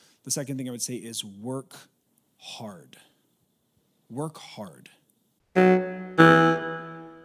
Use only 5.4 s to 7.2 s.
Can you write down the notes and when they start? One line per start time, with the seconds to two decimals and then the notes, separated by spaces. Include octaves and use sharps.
5.56 F#3
6.18 E3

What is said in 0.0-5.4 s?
The second thing I would say is work hard. Work hard.